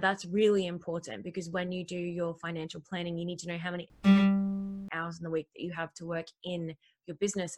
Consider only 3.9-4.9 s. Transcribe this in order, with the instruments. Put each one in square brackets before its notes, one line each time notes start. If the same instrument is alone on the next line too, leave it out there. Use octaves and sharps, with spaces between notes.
[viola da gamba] G3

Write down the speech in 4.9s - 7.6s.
hours in the week that you have to work in your business,